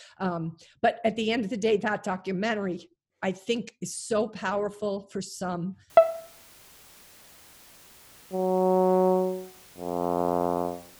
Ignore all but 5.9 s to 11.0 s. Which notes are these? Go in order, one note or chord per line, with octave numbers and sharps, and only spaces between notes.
E5
F#3
F2